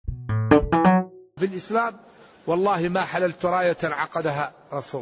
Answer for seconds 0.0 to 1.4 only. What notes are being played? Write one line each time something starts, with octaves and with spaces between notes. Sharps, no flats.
B2
A2
D3
D3
E3
F#3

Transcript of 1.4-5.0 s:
في الإسلام. والله ما حللت راية عقدها رسول